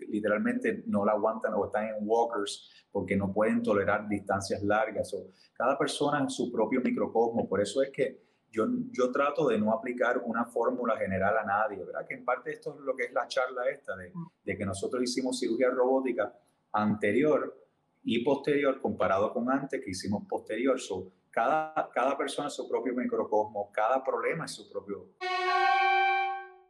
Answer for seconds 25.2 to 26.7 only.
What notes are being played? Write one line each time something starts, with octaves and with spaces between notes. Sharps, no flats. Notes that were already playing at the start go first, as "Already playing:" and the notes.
Already playing: F#4
G5